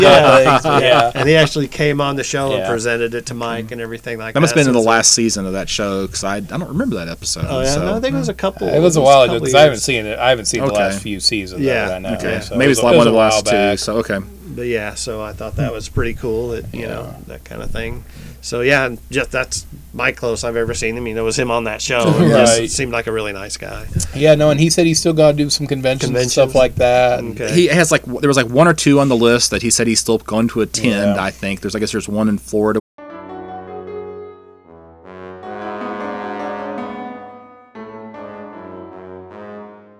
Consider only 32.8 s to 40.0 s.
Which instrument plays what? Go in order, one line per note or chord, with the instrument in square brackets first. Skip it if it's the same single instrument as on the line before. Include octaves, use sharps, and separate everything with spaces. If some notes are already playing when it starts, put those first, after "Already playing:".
[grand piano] D4
[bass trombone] F#2 [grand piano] E4
[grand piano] F#4
F#4
G#4
G#4
[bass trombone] E2
F#2
[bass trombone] G#2 [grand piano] F#4
[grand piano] E4
B3
D4
F#4
D4
C#4
B3
[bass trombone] A2 [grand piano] A3
[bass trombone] G#2 [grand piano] D4
[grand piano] D4
[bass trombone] F#2 [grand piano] E4
[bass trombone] F#2
G#2